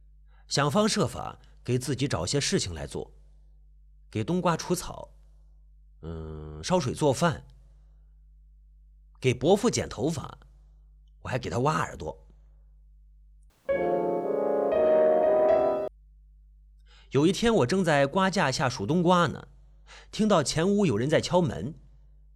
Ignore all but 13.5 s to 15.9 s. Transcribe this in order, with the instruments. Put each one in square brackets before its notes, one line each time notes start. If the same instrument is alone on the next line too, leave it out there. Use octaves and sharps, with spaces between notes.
[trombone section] D#2 C#3 F3 A3 [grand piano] C#5
[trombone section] G2 D3 F3 G#3 C#4
[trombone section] G2 D#3 F#3 A#3 [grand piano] D#5
[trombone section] C#2 C3 E3 G3 B3 [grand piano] D#5
[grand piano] E5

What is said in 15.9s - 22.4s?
有一天，我正在瓜架下数冬瓜呢，听到前屋有人在敲门。